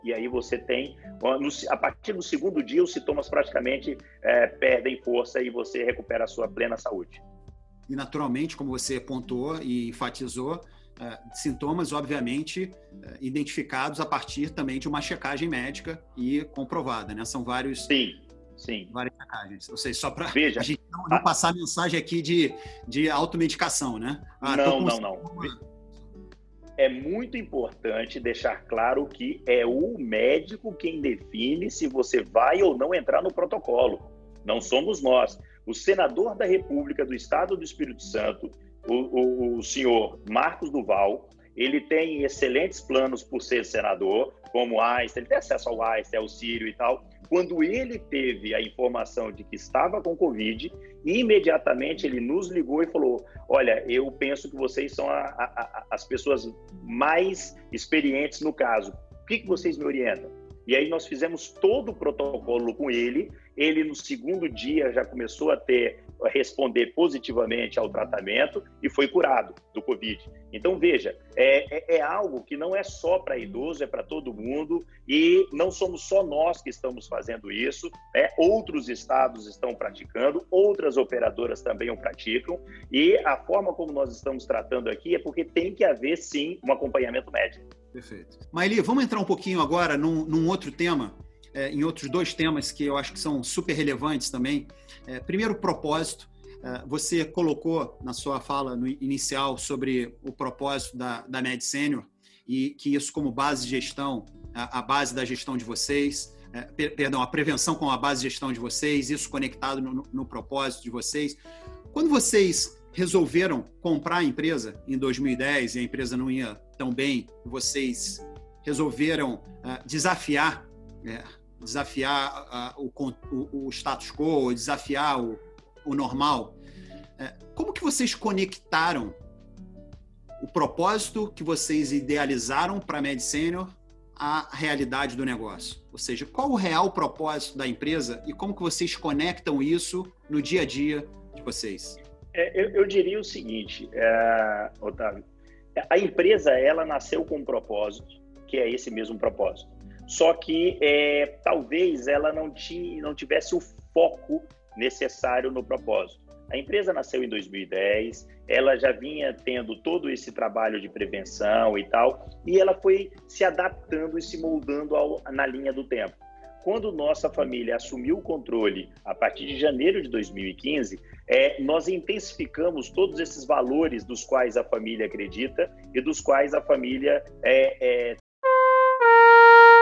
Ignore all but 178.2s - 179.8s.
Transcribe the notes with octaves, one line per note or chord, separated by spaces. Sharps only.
C5
A#4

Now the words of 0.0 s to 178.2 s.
E aí você tem, a partir do segundo dia, os sintomas praticamente é, perdem força e você recupera a sua plena saúde. E naturalmente, como você pontuou e enfatizou, Uh, sintomas, obviamente, uh, identificados a partir também de uma checagem médica e comprovada, né? São vários. Sim, sim. Várias checagens. Ou seja, só para a gente não, não, passar a mensagem aqui de, de automedicação, né? Ah, não, não, não. É muito importante deixar claro que é o médico quem define se você vai ou não entrar no protocolo. Não somos nós. O senador da República do Estado do Espírito Santo o, o, o senhor Marcos Duval, ele tem excelentes planos por ser senador, como Einstein, ele tem acesso ao Einstein, ao Sírio e tal. Quando ele teve a informação de que estava com Covid, imediatamente ele nos ligou e falou: Olha, eu penso que vocês são a, a, a, as pessoas mais experientes no caso. O que, que vocês me orientam? E aí nós fizemos todo o protocolo com ele. Ele, no segundo dia, já começou a ter responder positivamente ao tratamento e foi curado do Covid. Então, veja, é, é, é algo que não é só para idoso, é para todo mundo e não somos só nós que estamos fazendo isso, né? outros estados estão praticando, outras operadoras também o praticam e a forma como nós estamos tratando aqui é porque tem que haver, sim, um acompanhamento médico. Perfeito. Maili, vamos entrar um pouquinho agora num, num outro tema, é, em outros dois temas que eu acho que são super relevantes também. É, primeiro, propósito. É, você colocou na sua fala no inicial sobre o propósito da, da Med Senior e que isso como base de gestão, a, a base da gestão de vocês, é, perdão, a prevenção com a base de gestão de vocês, isso conectado no, no propósito de vocês. Quando vocês resolveram comprar a empresa em 2010 e a empresa não ia tão bem, vocês resolveram uh, desafiar é, desafiar o, o, o, status quo, desafiar o, o normal. É, como que vocês conectaram o propósito que vocês idealizaram para a Med Senior à realidade do negócio? Ou seja, qual o real propósito da empresa e como que vocês conectam isso no dia a dia de vocês? É, eu, eu, diria o seguinte, é, Otávio, a empresa ela nasceu com um propósito, que é esse mesmo propósito só que é, talvez ela não, tinha, não tivesse o foco necessário no propósito. A empresa nasceu em 2010, ela já vinha tendo todo esse trabalho de prevenção e tal, e ela foi se adaptando e se moldando ao, na linha do tempo. Quando nossa família assumiu o controle a partir de janeiro de 2015, é, nós intensificamos todos esses valores dos quais a família acredita e dos quais a família é, é,